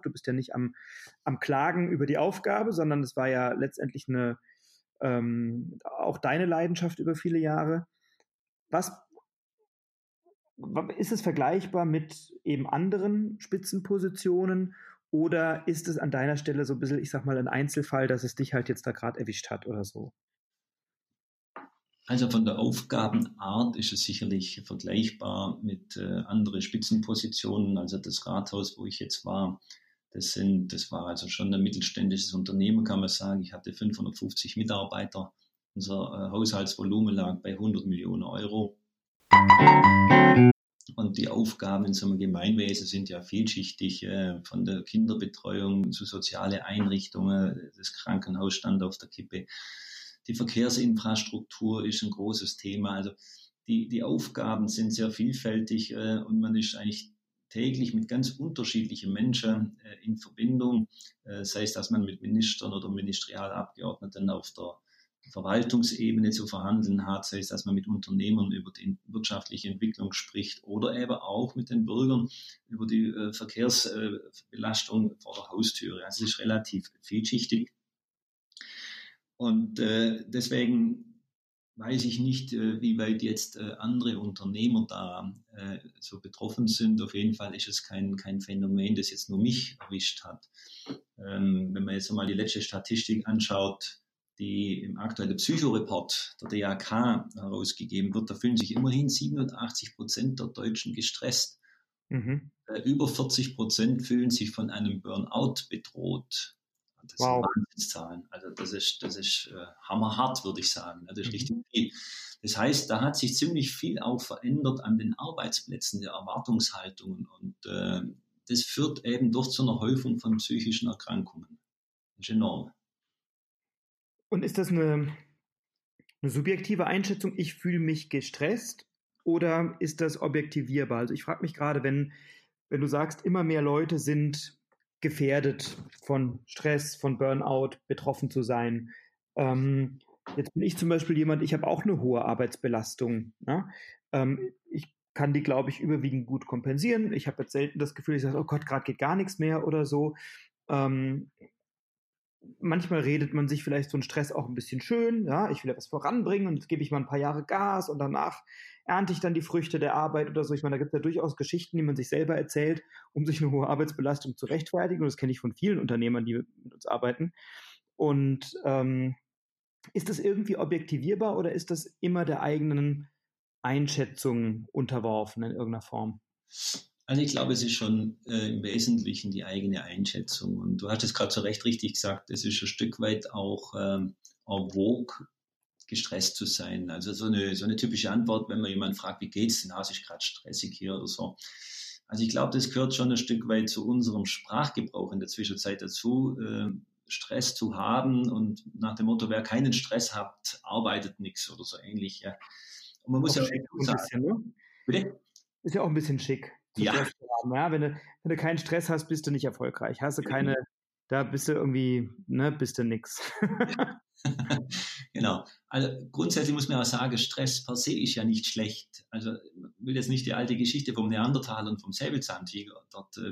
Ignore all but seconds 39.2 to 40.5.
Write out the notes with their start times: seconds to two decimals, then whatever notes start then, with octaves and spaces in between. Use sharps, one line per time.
39.33 G2 B5
39.50 B5
39.58 D3 F#3 A3 C4
39.67 A#5
39.84 G2 B5
40.10 D3 F#3 A3 C4
40.36 B2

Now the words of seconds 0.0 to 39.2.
Du bist ja nicht am, am Klagen über die Aufgabe, sondern es war ja letztendlich eine, ähm, auch deine Leidenschaft über viele Jahre. Was ist es vergleichbar mit eben anderen Spitzenpositionen oder ist es an deiner Stelle so ein bisschen, ich sag mal, ein Einzelfall, dass es dich halt jetzt da gerade erwischt hat oder so? Also von der Aufgabenart ist es sicherlich vergleichbar mit äh, anderen Spitzenpositionen. Also das Rathaus, wo ich jetzt war, das sind, das war also schon ein mittelständisches Unternehmen, kann man sagen. Ich hatte 550 Mitarbeiter. Unser äh, Haushaltsvolumen lag bei 100 Millionen Euro.